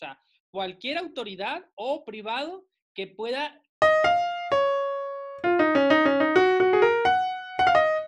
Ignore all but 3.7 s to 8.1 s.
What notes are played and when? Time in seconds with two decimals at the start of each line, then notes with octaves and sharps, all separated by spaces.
3.82 D#5
4.04 F5
4.52 C#5
5.44 F4
5.59 D#4
5.75 C#4
5.90 D#4
6.05 C#4
6.20 D#4
6.36 F#4
6.60 F#4
6.73 G#4
6.82 A#4
7.05 F#5
7.59 F#5
7.67 F5
7.75 D#5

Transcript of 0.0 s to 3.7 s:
sea, cualquier autoridad o privado que pueda,